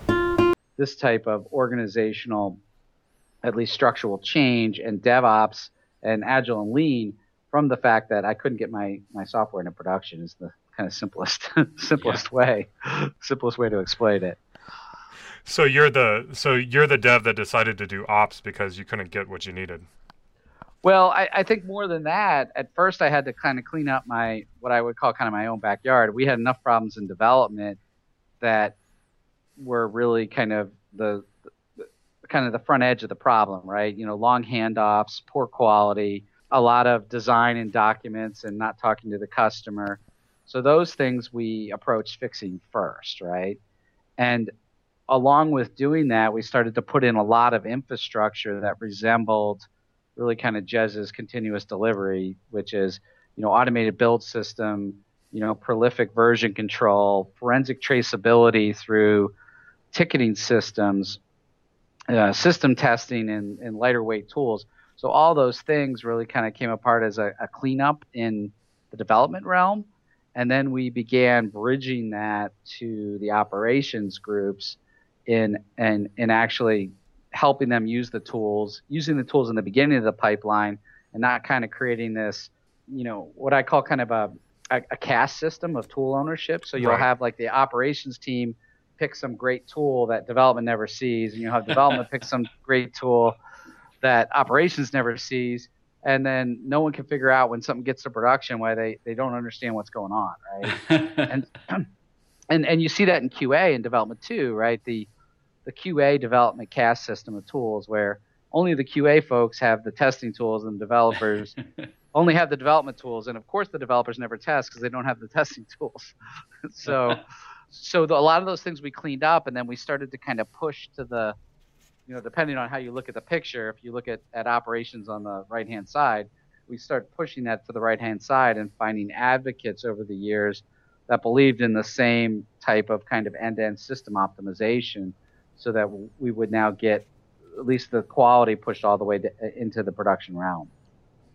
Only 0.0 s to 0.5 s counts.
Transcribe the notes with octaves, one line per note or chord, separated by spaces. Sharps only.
F4
F4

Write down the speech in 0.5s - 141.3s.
this type of organizational, at least structural change and DevOps and Agile and Lean from the fact that I couldn't get my, my software into production is the kind of simplest simplest yeah. way simplest way to explain it. So you're the so you're the dev that decided to do ops because you couldn't get what you needed. Well, I, I think more than that. At first, I had to kind of clean up my what I would call kind of my own backyard. We had enough problems in development that were really kind of the, the kind of the front edge of the problem, right? You know, long handoffs, poor quality, a lot of design and documents, and not talking to the customer. So those things we approached fixing first, right? And along with doing that, we started to put in a lot of infrastructure that resembled really kind of Jez's continuous delivery, which is, you know, automated build system, you know, prolific version control, forensic traceability through ticketing systems, uh, system testing, and, and, lighter weight tools. So all those things really kind of came apart as a, a cleanup in the development realm. And then we began bridging that to the operations groups in and in actually helping them use the tools, using the tools in the beginning of the pipeline, and not kind of creating this, you know, what I call kind of a a, a caste system of tool ownership. So you'll right. have like the operations team pick some great tool that development never sees, and you'll have development pick some great tool that operations never sees, and then no one can figure out when something gets to production why they, they don't understand what's going on, right? and and and you see that in QA and development too, right? The the QA development caste system of tools where only the QA folks have the testing tools and developers only have the development tools. And of course, the developers never test because they don't have the testing tools. so, so the, a lot of those things we cleaned up, and then we started to kind of push to the, you know, depending on how you look at the picture. If you look at, at operations on the right hand side, we start pushing that to the right hand side and finding advocates over the years that believed in the same type of kind of end to end system optimization so that we would now get at least the quality pushed all the way to, into the production realm.